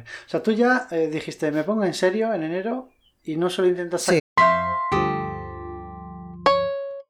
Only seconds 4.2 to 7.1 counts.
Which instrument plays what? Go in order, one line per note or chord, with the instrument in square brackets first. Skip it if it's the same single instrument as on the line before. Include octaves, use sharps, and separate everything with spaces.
[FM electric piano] F2 C5 [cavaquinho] E5 F5 C#6 [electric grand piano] C6 B6
[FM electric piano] D2 G2 F3 [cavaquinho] G4 A4 D#6
[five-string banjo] C#5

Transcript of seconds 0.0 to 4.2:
O sea, tú ya eh, dijiste, me pongo en serio en enero y no solo intentas Sí.